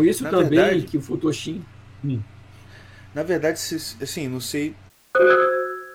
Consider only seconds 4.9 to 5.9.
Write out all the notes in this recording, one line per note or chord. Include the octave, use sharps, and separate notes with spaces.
F#4 C5 D#6 F#6
E6 G#6